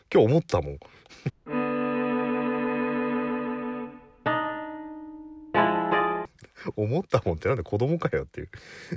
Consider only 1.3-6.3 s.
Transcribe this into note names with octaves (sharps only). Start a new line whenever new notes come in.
D3 B3
D4 D#4
F3 G#3 D4 E4
F4 G#4 D5 D#5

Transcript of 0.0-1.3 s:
今日思ったもん。